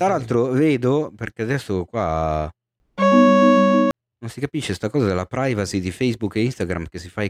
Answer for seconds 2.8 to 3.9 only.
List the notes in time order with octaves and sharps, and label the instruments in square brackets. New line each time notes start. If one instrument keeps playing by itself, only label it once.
[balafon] G3 [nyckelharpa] C#5
[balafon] B3 D#4
G3
B3 D#4
G3
B3 D#4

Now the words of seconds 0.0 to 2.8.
tra l'altro vedo, perché adesso qua